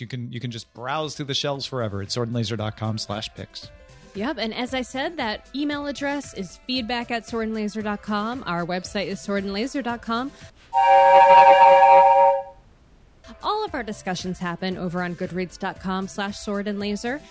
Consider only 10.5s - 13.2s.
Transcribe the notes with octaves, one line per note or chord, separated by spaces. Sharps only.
C#5 G5 A#5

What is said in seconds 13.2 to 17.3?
All of our discussions happen over on goodreads.com slash sword and